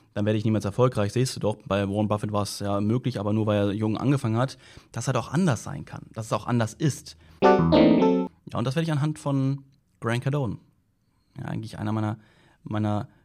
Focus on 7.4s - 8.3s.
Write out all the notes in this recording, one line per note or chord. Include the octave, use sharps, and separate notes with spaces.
G3 C4 F#4 A4 D5 F#5
E2
E3 A3 A#3 C4 D4 D#4
F#3 C4 A4